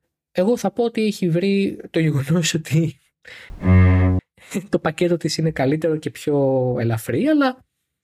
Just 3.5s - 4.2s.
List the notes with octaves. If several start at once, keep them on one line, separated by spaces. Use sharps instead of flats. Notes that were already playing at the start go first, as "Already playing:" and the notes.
F#2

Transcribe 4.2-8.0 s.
το πακέτο της είναι καλύτερο και πιο ελαφρύ, αλλά